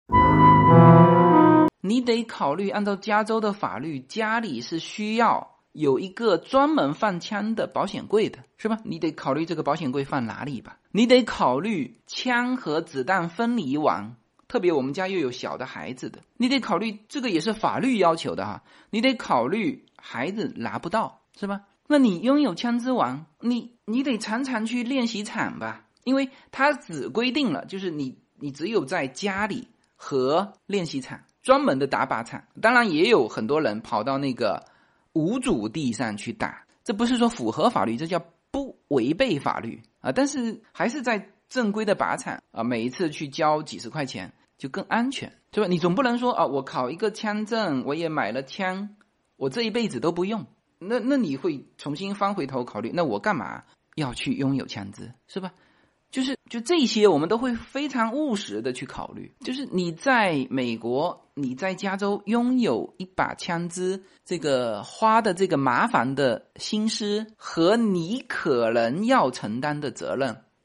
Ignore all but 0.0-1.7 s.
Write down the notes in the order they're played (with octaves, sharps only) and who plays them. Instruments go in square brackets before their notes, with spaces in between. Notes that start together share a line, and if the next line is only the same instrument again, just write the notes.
[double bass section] G#1 D#2 [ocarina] B5
[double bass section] B2 F3 [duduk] E3 [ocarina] B5
[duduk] D#4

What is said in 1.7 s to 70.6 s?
你得考虑，按照加州的法律，家里是需要有一个专门放枪的保险柜的，是吧？你得考虑这个保险柜放哪里吧？你得考虑枪和子弹分离完。特别我们家又有小的孩子的，你得考虑这个也是法律要求的哈，你得考虑孩子拿不到是吧？那你拥有枪支王，你你得常常去练习场吧，因为他只规定了就是你你只有在家里和练习场专门的打靶场，当然也有很多人跑到那个无主地上去打，这不是说符合法律，这叫不违背法律啊，但是还是在正规的靶场啊，每一次去交几十块钱。就更安全，对吧？你总不能说啊，我考一个枪证，我也买了枪，我这一辈子都不用。那那你会重新翻回头考虑，那我干嘛要去拥有枪支，是吧？就是就这些，我们都会非常务实的去考虑。就是你在美国，你在加州拥有一把枪支，这个花的这个麻烦的心思和你可能要承担的责任，